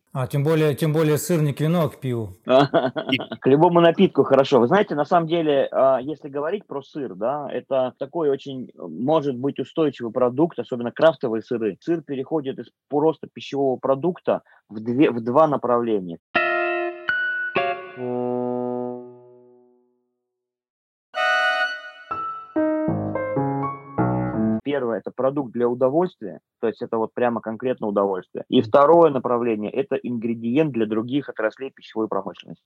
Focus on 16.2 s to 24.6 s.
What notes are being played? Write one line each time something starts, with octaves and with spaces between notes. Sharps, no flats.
F4 D#5 E5
F#6
F#4 G4 C#5 F5
B2
D#5 E5 F#5 F#6
E6
D#4
G#1
C5
C#3
C#6
B1
A2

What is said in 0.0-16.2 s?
А тем более, тем более сырник вино к пиву. К любому напитку хорошо. Вы знаете, на самом деле, а, если говорить про сыр, да, это такой очень, может быть, устойчивый продукт, особенно крафтовые сыры. Сыр переходит из просто пищевого продукта в, две, в два направления.